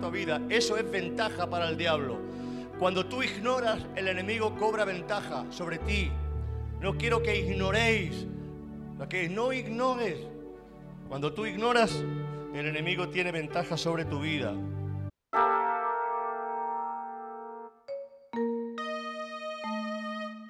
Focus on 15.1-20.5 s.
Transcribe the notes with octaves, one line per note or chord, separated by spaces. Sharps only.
A#3 G4 A4 E5
C#5
A#3 A#4
D#5
A3